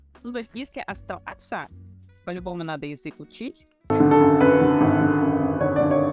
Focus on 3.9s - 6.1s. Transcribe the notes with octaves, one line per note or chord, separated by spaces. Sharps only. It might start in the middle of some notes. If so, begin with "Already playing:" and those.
Already playing: G#1 A4
D3
A4
F#2
F#2 B4
D3
G#1
D3
F#2
F#2
D3 C#5
D3 D5
C#5